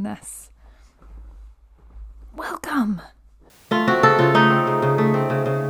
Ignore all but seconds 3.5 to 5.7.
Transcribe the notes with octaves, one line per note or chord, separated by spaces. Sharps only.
A3 F4
C4 F#4
C#3 A4
C#3 F4
A3 D#4
C4
C#3
C#3
A3
C4
C#3
C#3